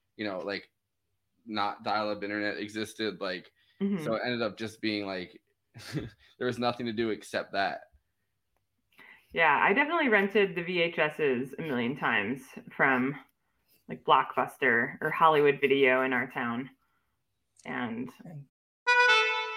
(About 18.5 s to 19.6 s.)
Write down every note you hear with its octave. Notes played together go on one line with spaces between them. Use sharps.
B4
B4
A4